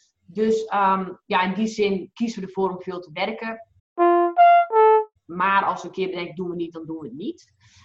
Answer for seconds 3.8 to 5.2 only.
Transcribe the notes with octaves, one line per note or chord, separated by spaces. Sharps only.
F4
F5
A4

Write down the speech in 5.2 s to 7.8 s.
Maar als we een keer bedenken, doen we niet, dan doen we het niet.